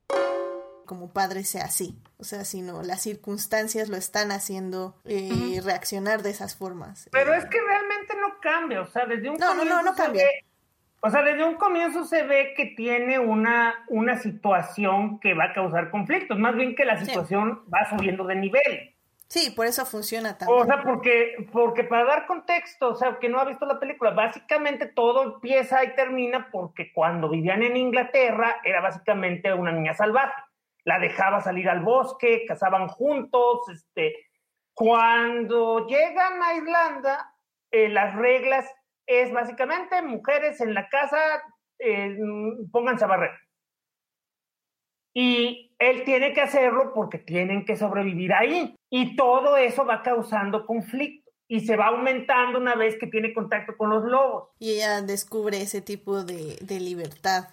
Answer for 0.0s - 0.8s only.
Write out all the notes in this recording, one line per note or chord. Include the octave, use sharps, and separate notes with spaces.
F4 G4 C#5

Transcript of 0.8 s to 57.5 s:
como padre sea así, o sea, sino las circunstancias lo están haciendo eh, reaccionar de esas formas. Pero es que realmente no cambia, o sea, desde un no, comienzo no, no, cambia. o sea, desde un comienzo se ve que tiene una, una situación que va a causar conflictos, más bien que la situación va subiendo de nivel. Sí, por eso funciona también. O sea, porque, porque para dar contexto, o sea, que no ha visto la película, básicamente todo empieza y termina porque cuando vivían en Inglaterra era básicamente una niña salvaje. La dejaba salir al bosque, cazaban juntos, este. Cuando llegan a Irlanda, eh, las reglas es básicamente mujeres en la casa, eh, pónganse a barrer. Y él tiene que hacerlo porque tienen que sobrevivir ahí. Y todo eso va causando conflicto y se va aumentando una vez que tiene contacto con los lobos. Y ella descubre ese tipo de, libertad